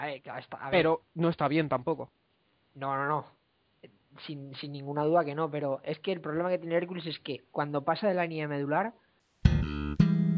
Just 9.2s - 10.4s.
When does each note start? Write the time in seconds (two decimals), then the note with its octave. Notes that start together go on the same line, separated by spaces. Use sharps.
9.45 G#1 D2 A#2 F3
9.62 D2
9.99 E3 G3 G#3